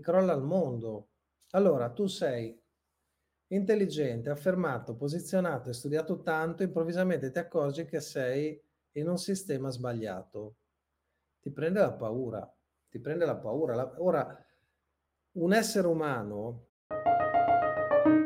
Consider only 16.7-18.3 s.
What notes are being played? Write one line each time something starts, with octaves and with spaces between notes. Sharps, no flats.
D#5
F5
D#5
F5
F5
D#5
D#5
D5
D#4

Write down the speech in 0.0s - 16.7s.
crolla il mondo. Allora tu sei intelligente, affermato, posizionato e studiato tanto, improvvisamente ti accorgi che sei in un sistema sbagliato. Ti prende la paura, ti prende la paura. Ora, un essere umano